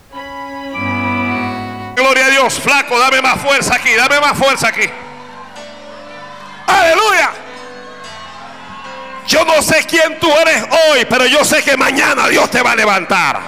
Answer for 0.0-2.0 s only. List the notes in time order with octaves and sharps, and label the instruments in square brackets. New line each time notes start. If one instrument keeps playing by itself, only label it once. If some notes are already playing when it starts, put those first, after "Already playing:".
[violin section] C#4 B5
[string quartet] G2 [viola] B3 E4 [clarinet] D6
[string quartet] G#2 F#4